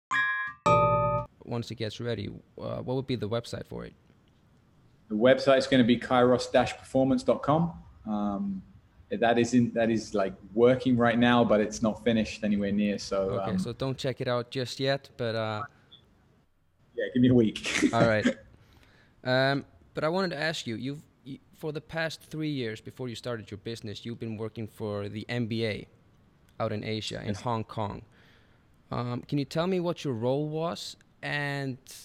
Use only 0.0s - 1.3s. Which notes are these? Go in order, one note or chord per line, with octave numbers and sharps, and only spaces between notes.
C6 D6 G#6 A#6
A1 B2 D5 A5 D6 D#6